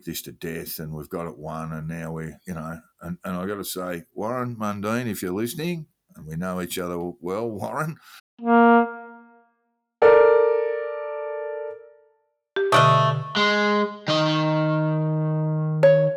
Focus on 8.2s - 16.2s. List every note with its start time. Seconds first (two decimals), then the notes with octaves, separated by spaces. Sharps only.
8.41 A#3
10.02 A4 A#4 D5
12.56 G4
12.72 B2 D3 A3 D5 D#5
13.36 G#3
14.08 D#3 D#5
15.83 C#5